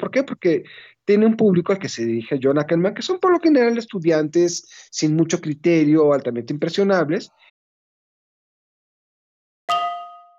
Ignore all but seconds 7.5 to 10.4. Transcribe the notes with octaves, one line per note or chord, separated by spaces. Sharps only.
F5 D#6 F7 G7